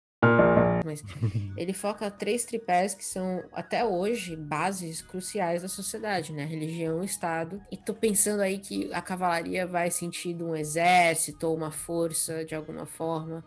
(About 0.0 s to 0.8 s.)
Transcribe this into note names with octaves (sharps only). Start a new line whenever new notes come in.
A#2 F6
A#1
A#1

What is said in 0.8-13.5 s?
mas ele foca três tripés que são até hoje bases cruciais da sociedade, né? Religião, Estado. E tô pensando aí que a cavalaria vai sentido um exército ou uma força de alguma forma.